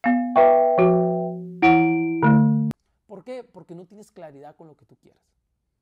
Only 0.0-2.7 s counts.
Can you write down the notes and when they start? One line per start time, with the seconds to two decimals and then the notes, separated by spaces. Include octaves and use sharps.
0.04 B3 F5
0.36 B4 E5 G5 C#6 D6
0.78 F3 F#4
1.62 E3 E4 F#5 D7
2.23 D3 A3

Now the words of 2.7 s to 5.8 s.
¿Por qué? Porque no tienes claridad con lo que tú quieres.